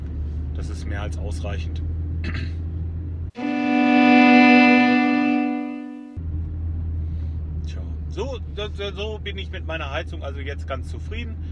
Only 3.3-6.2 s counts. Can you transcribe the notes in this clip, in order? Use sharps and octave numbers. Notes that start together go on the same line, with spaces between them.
B3 D4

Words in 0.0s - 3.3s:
Das ist mehr als ausreichend.